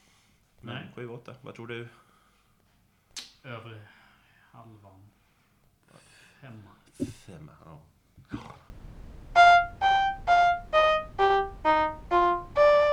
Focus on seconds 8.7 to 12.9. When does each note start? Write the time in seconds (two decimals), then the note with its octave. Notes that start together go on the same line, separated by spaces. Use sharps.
9.36 F5
9.82 G5
10.28 F5
10.73 D#5
11.19 G4
11.65 D#4
12.11 F4
12.57 D5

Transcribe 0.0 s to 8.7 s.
Nej. 7-8, vad tror du? Över halvan. Femma. Femma, ja.